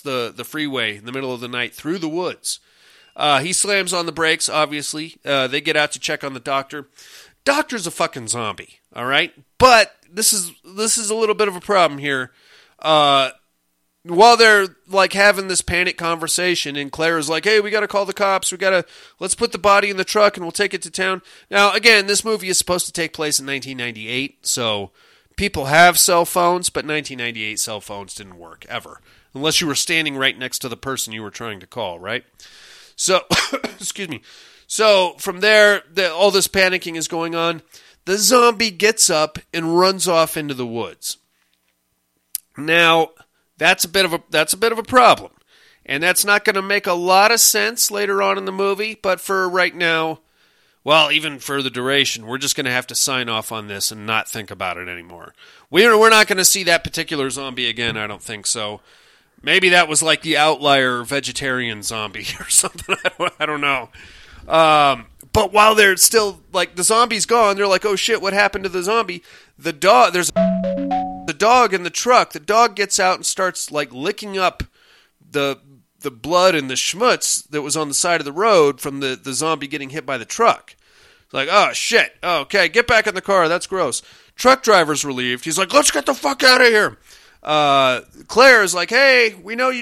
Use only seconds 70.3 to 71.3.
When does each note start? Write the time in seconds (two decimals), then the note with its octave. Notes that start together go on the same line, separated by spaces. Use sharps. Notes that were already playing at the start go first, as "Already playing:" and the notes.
70.36 F#3 E5
70.64 C#5
70.77 C#4
70.91 F#5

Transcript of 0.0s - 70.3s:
the, the freeway in the middle of the night through the woods. Uh, he slams on the brakes, obviously. Uh, they get out to check on the doctor. Doctor's a fucking zombie, all right? But this is this is a little bit of a problem here uh, while they're like having this panic conversation, and Claire is like, "Hey, we got to call the cops. We got to let's put the body in the truck and we'll take it to town." Now, again, this movie is supposed to take place in 1998, so people have cell phones, but 1998 cell phones didn't work ever, unless you were standing right next to the person you were trying to call, right? So, excuse me. So from there, the, all this panicking is going on. The zombie gets up and runs off into the woods. Now, that's a bit of a that's a bit of a problem. And that's not going to make a lot of sense later on in the movie, but for right now, well, even for the duration, we're just going to have to sign off on this and not think about it anymore. We're we're not going to see that particular zombie again, I don't think so. Maybe that was like the outlier vegetarian zombie or something. I don't know. Um, but while they're still like the zombie's gone, they're like, "Oh shit, what happened to the zombie?" The dog, there's